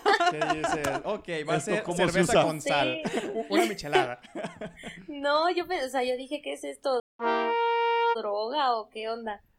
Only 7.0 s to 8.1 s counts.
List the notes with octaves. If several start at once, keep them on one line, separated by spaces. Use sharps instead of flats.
A#3 E4 G4 A#4